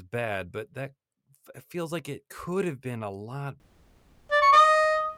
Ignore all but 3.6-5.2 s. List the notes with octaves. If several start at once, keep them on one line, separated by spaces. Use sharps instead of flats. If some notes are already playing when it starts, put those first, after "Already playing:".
D5
C#6
D#5